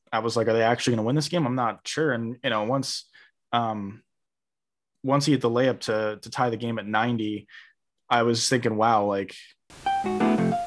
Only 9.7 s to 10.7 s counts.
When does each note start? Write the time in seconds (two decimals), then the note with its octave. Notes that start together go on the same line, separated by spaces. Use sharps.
9.86 G5
10.04 G#2 F#4
10.20 A3 B3 D4 E4 F#4 G#4
10.38 C3 F3 A3
10.52 F5